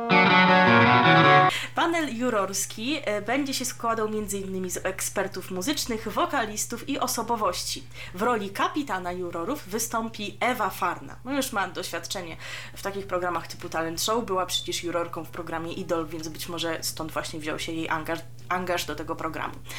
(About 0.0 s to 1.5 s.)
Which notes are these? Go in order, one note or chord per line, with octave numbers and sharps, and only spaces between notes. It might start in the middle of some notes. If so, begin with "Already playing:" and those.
Already playing: A#3
F#3 D4
G3
F#3 D4
F#3 C#5
A#2 A#3
A#2
B2 F#4
E3 C#5
E3
D3 F#4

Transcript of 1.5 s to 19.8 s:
Panel jurorski e, będzie się składał m.in. z ekspertów muzycznych, wokalistów i osobowości. W roli kapitana jurorów wystąpi Ewa Farna. No już ma doświadczenie w takich programach typu Talent Show. Była przecież jurorką w programie Idol, więc być może stąd właśnie wziął się jej angaż, angaż do tego programu.